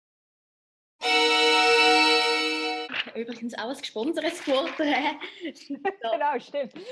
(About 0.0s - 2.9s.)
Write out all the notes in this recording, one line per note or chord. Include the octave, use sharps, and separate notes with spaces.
D#4 A#4 F#5 E6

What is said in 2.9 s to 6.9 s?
Übrigens auch ein gesponsertes Porträt. genau, stimmt.